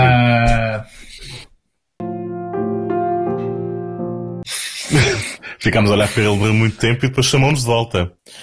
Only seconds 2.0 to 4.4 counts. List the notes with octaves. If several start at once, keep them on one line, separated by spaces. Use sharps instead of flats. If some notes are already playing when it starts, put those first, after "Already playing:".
Already playing: A2 F3 F4
A2 F3 G4
F4
A#2 F3 G4
A#2 F3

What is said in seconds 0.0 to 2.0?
Ah,